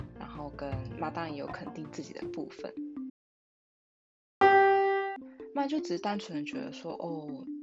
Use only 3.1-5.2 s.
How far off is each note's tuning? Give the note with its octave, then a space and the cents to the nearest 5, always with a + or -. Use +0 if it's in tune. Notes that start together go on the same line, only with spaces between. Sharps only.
G4 -5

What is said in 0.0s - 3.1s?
然后跟那当然也有肯定自己的部分，